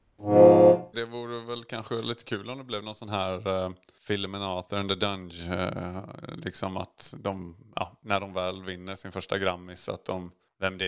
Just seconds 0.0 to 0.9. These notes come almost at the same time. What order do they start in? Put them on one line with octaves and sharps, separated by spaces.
G#2 B2 F3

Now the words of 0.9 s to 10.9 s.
Det vore väl kanske lite kul om det blev någon sån här uh, filmen Arthur and the Dunge. eh, liksom att de, ja, när de väl vinner sin första Grammis, att de, vem det